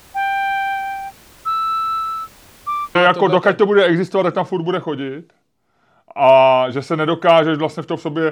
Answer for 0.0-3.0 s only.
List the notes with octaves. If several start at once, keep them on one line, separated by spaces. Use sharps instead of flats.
G5
E6
D6